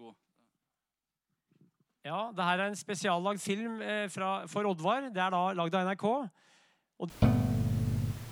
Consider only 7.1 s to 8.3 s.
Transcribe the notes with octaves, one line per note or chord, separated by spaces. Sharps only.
G1 A#2 A3 B3